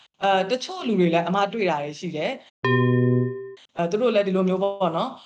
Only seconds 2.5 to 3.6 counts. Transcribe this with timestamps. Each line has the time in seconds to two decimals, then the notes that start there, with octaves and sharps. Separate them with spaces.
2.64 B2 G4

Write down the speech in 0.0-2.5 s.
အဲတချို့လူတွေလည်းအမတွေ့တာတွေရှိတယ်